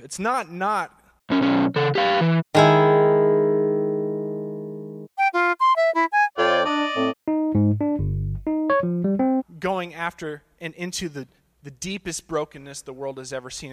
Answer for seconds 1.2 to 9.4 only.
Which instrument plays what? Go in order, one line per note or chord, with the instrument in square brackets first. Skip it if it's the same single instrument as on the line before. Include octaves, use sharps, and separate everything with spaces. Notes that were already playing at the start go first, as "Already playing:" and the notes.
[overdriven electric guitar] F#2 C#4
B1 C#4
C#3 A4
G4 F5
E3
[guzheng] D#3 G#3 E4
[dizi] G5
F4
C6
E5
E4
G#5
[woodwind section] F2 C#5 [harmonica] F4 D5 G5
[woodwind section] D4 [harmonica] D5 D#5
[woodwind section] A2 C4
[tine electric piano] D#4
G#2
D4
G1
D#4
C#5
F3
G3
C4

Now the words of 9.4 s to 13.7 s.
going after and into the, the deepest brokenness the world has ever seen.